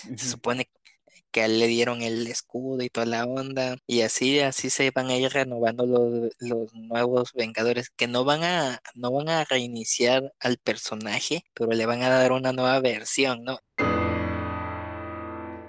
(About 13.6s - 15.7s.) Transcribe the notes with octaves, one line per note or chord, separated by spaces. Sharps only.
F2 A2 D4 B4 D#6 C7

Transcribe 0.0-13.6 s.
se supone que a él le dieron el escudo y toda la onda, y así, así se van a ir renovando los, los nuevos Vengadores, que no van a, no van a reiniciar al personaje, pero le van a dar una nueva versión, ¿no?